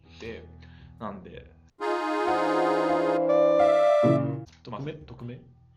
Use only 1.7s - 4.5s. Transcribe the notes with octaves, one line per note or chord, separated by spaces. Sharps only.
D#4 F4 G#4
E3 D4 C5 F#5
F5
D5
E5 F5
A#2 C#3 E3